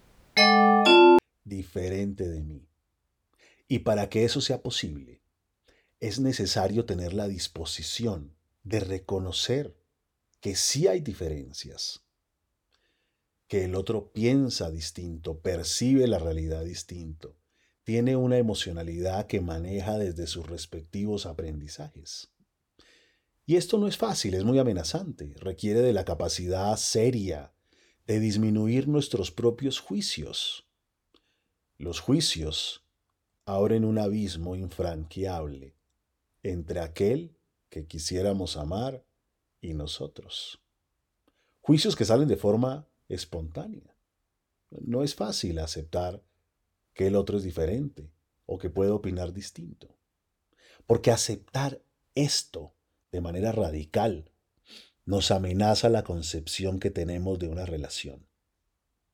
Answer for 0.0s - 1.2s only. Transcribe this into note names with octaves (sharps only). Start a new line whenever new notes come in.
G#3 A4 D#5 F#5 G5 D6
C4 F4 D5 A5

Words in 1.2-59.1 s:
diferente de mí. Y para que eso sea posible, es necesario tener la disposición de reconocer que sí hay diferencias, que el otro piensa distinto, percibe la realidad distinto, tiene una emocionalidad que maneja desde sus respectivos aprendizajes. Y esto no es fácil, es muy amenazante, requiere de la capacidad seria de disminuir nuestros propios juicios. Los juicios abren un abismo infranqueable entre aquel que quisiéramos amar y nosotros. Juicios que salen de forma espontánea. No es fácil aceptar que el otro es diferente o que puede opinar distinto. Porque aceptar esto de manera radical nos amenaza la concepción que tenemos de una relación.